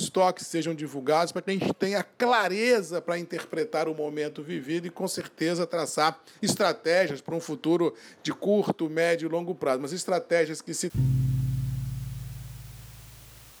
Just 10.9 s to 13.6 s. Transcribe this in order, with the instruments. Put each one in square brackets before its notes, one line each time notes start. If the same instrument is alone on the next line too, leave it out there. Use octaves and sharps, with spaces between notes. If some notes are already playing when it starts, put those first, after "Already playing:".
[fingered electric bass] A1 C3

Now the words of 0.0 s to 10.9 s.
estoques sejam divulgados divulgados para que a gente tenha clareza para interpretar o momento vivido e, com certeza, traçar estratégias para um futuro de curto, médio e longo prazo. Mas estratégias que se